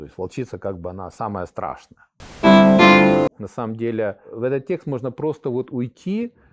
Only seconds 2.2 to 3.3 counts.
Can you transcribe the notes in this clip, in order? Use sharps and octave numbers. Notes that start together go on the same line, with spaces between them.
G2 D3 G3 C4 E4
G2 D3 G3 C4 E4 F4